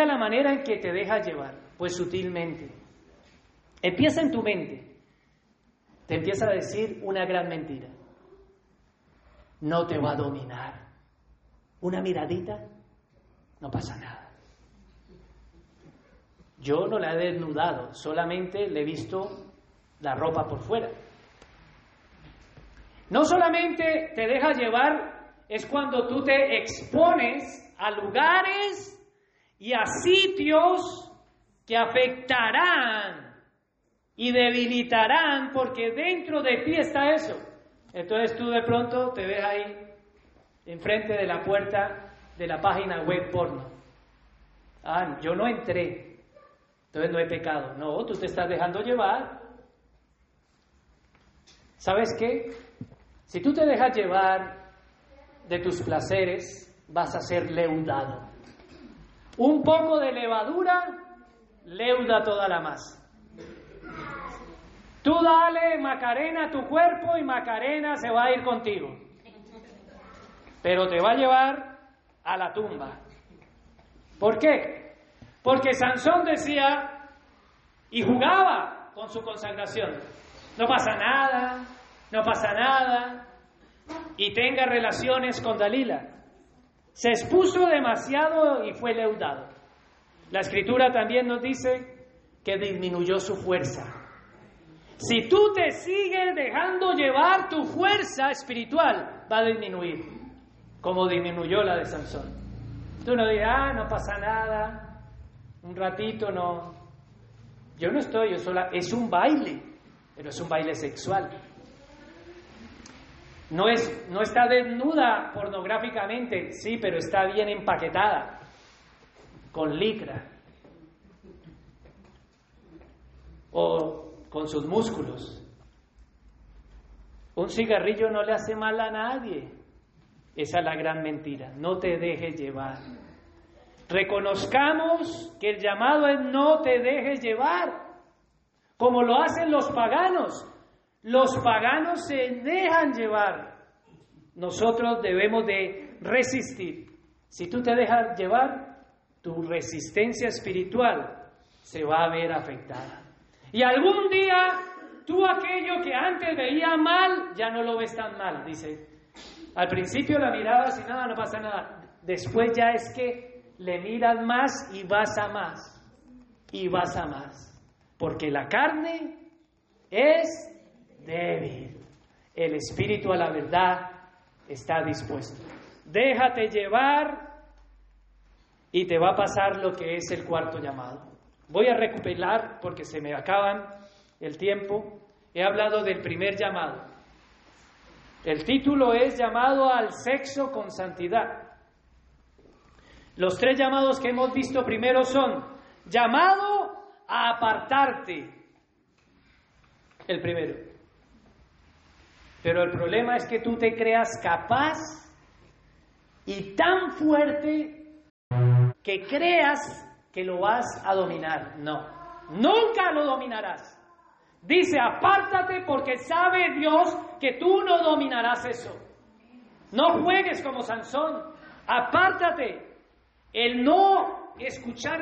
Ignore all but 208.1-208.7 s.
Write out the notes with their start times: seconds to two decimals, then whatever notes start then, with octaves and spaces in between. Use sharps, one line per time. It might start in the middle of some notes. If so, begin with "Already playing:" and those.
208.31 B2